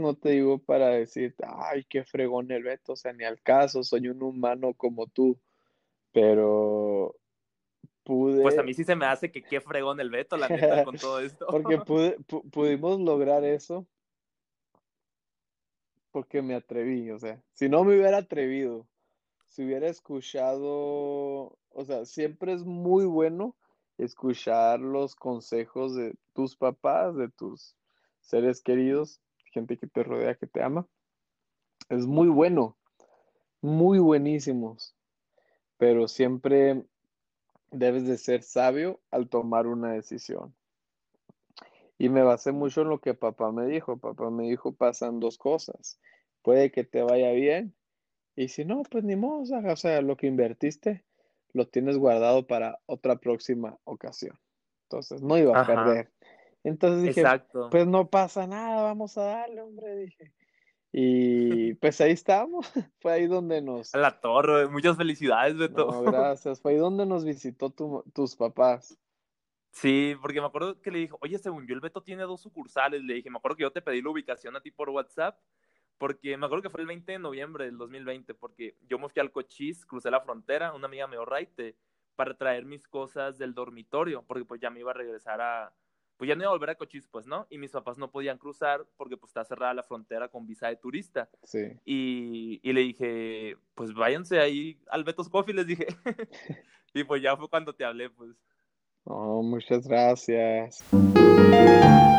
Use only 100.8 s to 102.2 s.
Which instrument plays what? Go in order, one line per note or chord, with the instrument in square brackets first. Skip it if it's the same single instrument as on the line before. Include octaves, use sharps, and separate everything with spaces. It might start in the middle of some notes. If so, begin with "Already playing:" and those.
[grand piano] G2
[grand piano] F3 A#3 [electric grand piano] G#4
[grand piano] G2 [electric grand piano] A#4
[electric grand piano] F5
[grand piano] F3 A#3
[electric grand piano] G#5
[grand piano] D2 [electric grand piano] G5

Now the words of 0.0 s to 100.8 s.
no te digo para decir, ay, qué fregón el Beto, o sea, ni al caso, soy un humano como tú, pero pude, Pues a mí sí se me hace que qué fregón el Beto, la neta, con todo esto. porque pude, pu- pudimos lograr eso porque me atreví, o sea, si no me hubiera atrevido, si hubiera escuchado, o sea, siempre es muy bueno escuchar los consejos de tus papás, de tus seres queridos, gente que te rodea, que te ama. Es muy bueno, muy buenísimos, pero siempre debes de ser sabio al tomar una decisión. Y me basé mucho en lo que papá me dijo. Papá me dijo, pasan dos cosas. Puede que te vaya bien y si no, pues ni modo. O sea, lo que invertiste lo tienes guardado para otra próxima ocasión. Entonces, no iba a Ajá. perder. Entonces dije, Exacto. pues no pasa nada, vamos a darle, hombre, dije. Y pues ahí estamos. Fue ahí donde nos... A la torre, muchas felicidades, Beto. No, gracias. Fue ahí donde nos visitó tu- tus papás. Sí, porque me acuerdo que le dijo, oye, según yo, el Beto tiene dos sucursales. Le dije, me acuerdo que yo te pedí la ubicación a ti por WhatsApp, porque me acuerdo que fue el 20 de noviembre del 2020, porque yo me fui al Cochís, crucé la frontera, una amiga me dio raite, para traer mis cosas del dormitorio, porque pues ya me iba a regresar a, pues ya no iba a volver a Cochís, pues, ¿no? Y mis papás no podían cruzar porque pues está cerrada la frontera con visa de turista. Sí. Y, y le dije, pues váyanse ahí al Beto's Coffee, les dije. y pues ya fue cuando te hablé, pues. No, muchas gracias.